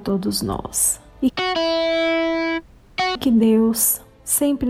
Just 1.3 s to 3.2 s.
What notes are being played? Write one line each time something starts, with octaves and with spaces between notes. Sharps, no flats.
F#4
E4
F#4